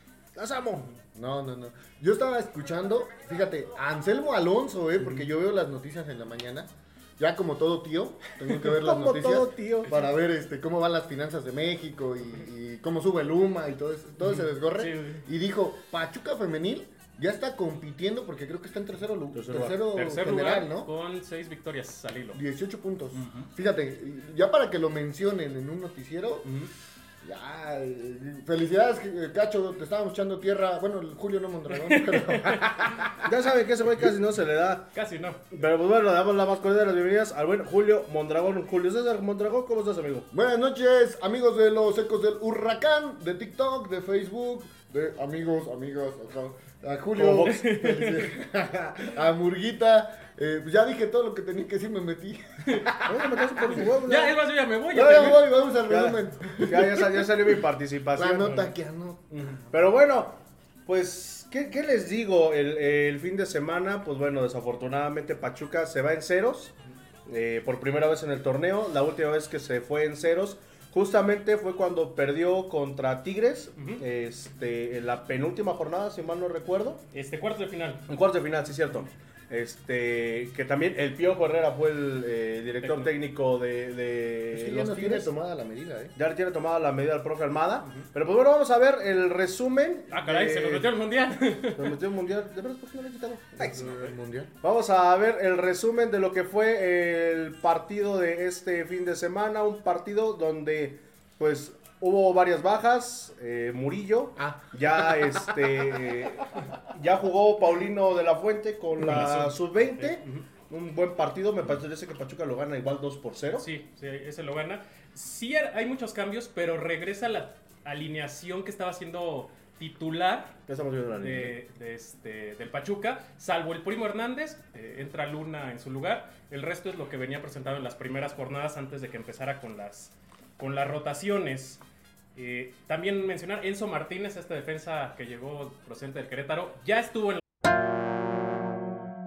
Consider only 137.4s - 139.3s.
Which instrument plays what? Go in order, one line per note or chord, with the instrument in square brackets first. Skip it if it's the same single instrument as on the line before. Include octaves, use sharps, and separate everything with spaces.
[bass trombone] A#2 [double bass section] F#3 [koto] F4 [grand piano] E5 F5 G6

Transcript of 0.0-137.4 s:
Las amo. No, no, no. Yo estaba escuchando, fíjate, a Anselmo Alonso, ¿eh? Porque yo veo las noticias en la mañana. Ya como todo tío, tengo que ver las Como noticias. todo tío. Para ver este, cómo van las finanzas de México y, y cómo sube el UMA y todo, ese- todo ese desgorre. Sí. Y dijo, Pachuca Femenil ya está compitiendo porque creo que está en tercero, tercero, lugar. Tercer general, lugar ¿no? con seis victorias al hilo. 18 puntos. Fíjate, ya para que lo mencionen en un noticiero, ya, felicidades, eh, Cacho, te estábamos echando tierra. Bueno, Julio no Mondragón, pero Ya saben que ese güey casi no se le da. Casi no. Pero pues bueno, le damos la más cordial de las bienvenidas al buen Julio Mondragón. Julio César Mondragón, ¿cómo estás, amigo? Buenas noches, amigos de los ecos del huracán, de TikTok, de Facebook, de amigos, amigas, acá, a Julio, a Murguita. eh, pues ya dije todo lo que tenía que decir, me metí. Me Ya, es más, yo ya me voy. Ya, terminé. voy, vamos al Ya, resumen. ya, ya sal- ya salió mi La participación. nota que anota. Pero bueno, pues, ¿qué, qué les digo? El, el fin de semana, pues bueno, desafortunadamente Pachuca se va en ceros. eh, por primera vez en el torneo. La última vez que se fue en ceros. Justamente fue cuando perdió contra Tigres. este, en la penúltima jornada, si mal no recuerdo. Este cuarto de final. En cuarto de final, sí, cierto. Este, que también el Piojo Herrera fue el eh, director técnico de, de ya los no tiene tomada la medida, ¿eh? Ya le tiene tomada la medida al profe Almada. Pero pues bueno, vamos a ver el resumen. Ah, caray, de- se nos metió el mundial. Nos metió el mundial. ¿De verdad por qué no le he quitado? El mundial. Vamos a ver el resumen de lo que fue el partido de este fin de semana. Un partido donde, pues, hubo varias bajas. Eh, Murillo. Ah. Ya, este. ya jugó Paulino de la Fuente con la la sub-20. Un buen partido. Me parece que Pachuca lo gana igual 2 por 0. Sí, sí, ese lo gana. Sí hay muchos cambios, pero regresa la alineación que estaba haciendo titular Ya estamos viendo la línea. de, de este, del Pachuca, salvo el primo Hernández, eh, entra Luna en su lugar. El resto es lo que venía presentado en las primeras jornadas antes de que empezara con las, con las rotaciones. Eh, también mencionar Enzo Martínez, esta defensa que llegó procedente del Querétaro, ya estuvo en